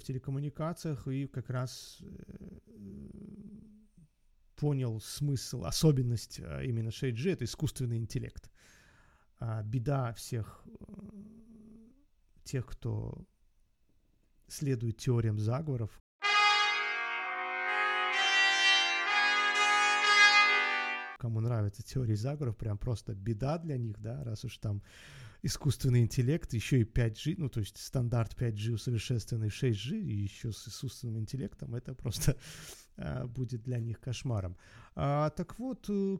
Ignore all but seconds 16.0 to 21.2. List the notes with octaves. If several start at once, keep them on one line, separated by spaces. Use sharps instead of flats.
A#3 D#4 F#4 G#4
C4 D#4 F#4
G#4
A#3 D4 F4 G4
B3 D4 F#4 G#4
G#4
B3 D4 F#4 G#4
G4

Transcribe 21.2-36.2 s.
кому нравятся теории заговоров, прям просто беда для них, да, раз уж там искусственный интеллект, еще и 5G, ну, то есть стандарт 5G усовершенствованный 6G, и еще с искусственным интеллектом, это просто а, будет для них кошмаром. А, так вот, э,